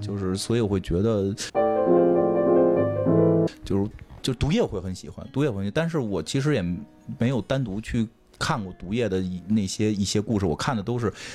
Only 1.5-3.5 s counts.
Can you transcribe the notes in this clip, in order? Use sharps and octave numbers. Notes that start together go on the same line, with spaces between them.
A2 D5
C5
F3 G#3 C4 F4
C5
A2 D5
D5
F3 G#3 C4 F4
C5
G#1 D5
C5
G#2 E3 A3
B4